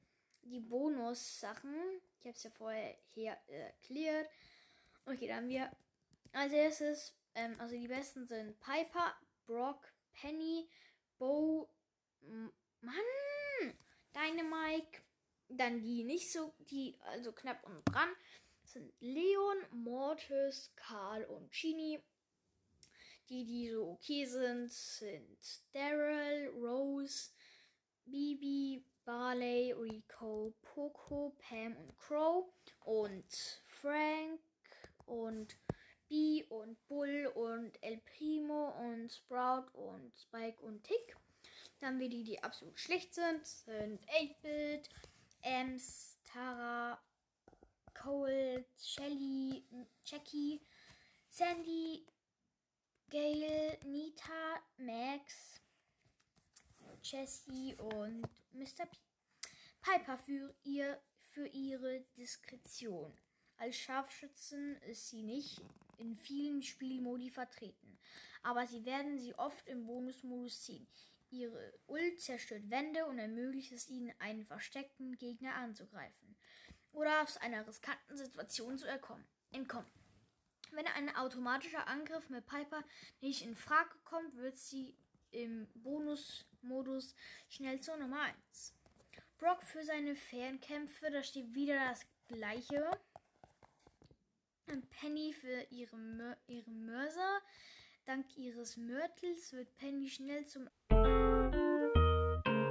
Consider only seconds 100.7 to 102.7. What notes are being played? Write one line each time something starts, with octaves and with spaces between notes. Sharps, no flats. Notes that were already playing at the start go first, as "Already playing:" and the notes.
F1 A3 A4
C4 F#4 G#4
D4 F4
A#4
E2 D#5
C#3 A3 A#4 C5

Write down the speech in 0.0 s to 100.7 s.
Die Bonus-Sachen. Ich habe es ja vorher hier erklärt. Okay, dann haben wir als erstes, ähm, also die besten sind Piper, Brock, Penny, Bo, Mann, Dynamite, dann die nicht so, die also knapp und dran sind Leon, Mortis, Karl und Genie. Die, die so okay sind, sind Daryl, Rose, Bibi, Barley, Rico, Poco, Pam und Crow und Frank und Bee und Bull und El Primo und Sprout und Spike und Tick. Dann wir die, die absolut schlecht sind, sind 8-Bit, Ems, Tara, Cole, Shelly, Jackie, Sandy, Gail, Nita, Max, Jessie und Mr. P. Piper für, ihr, für ihre Diskretion. Als Scharfschützen ist sie nicht in vielen Spielmodi vertreten, aber sie werden sie oft im Bonusmodus ziehen. Ihre Ult zerstört Wände und ermöglicht es ihnen, einen versteckten Gegner anzugreifen oder aus einer riskanten Situation zu entkommen. Wenn ein automatischer Angriff mit Piper nicht in Frage kommt, wird sie im Bonusmodus schnell zur Nummer 1. Brock für seine Fernkämpfe, da steht wieder das gleiche. Penny für ihre, Mör ihre Mörser. Dank ihres Mörtels wird Penny schnell zum